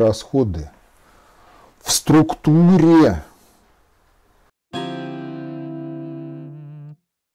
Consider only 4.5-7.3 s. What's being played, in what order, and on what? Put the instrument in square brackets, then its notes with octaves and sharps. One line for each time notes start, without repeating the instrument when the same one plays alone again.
[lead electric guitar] D3 [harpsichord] F3 G#5 A#5 [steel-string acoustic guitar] C4 G4 [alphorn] E4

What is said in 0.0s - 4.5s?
расходы– в структуре